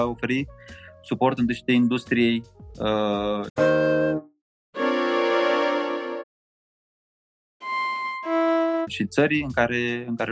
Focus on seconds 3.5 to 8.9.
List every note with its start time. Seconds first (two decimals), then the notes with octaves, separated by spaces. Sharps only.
3.58 D#2 D#3 C5
4.76 C4 D4 F4 A#4 C#5 D5
7.64 C6
8.26 E4